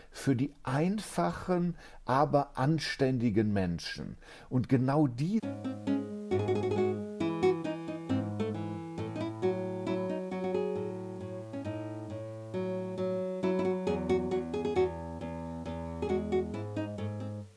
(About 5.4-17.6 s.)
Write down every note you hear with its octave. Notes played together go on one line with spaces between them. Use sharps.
G#2 C#4
C4
G#3 C#4
G#2 F#4
G#4
F#4
G#4
F#4
G#4
G#3 F#4
E3 E4
F#4
E3 D#4
D#4
G#2 C4
A3
E3
A2 A3
D#4
E4
F#3 F#4
F#3 E4
D#4
F#3 F#4
F#4
G#4
A2
A2
C#4
A2 D#4
A2
F#3
F#3
F#3 E4
E4
F#4
E2 G#4
F#4
E2 F#4
G#4
G#4
E2 F#4
E2
E2
G#4
G#3 F#4
F#4
G#2 E4
D#4
G#2 A3
C4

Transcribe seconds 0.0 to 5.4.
für die einfachen, aber anständigen Menschen. Und genau die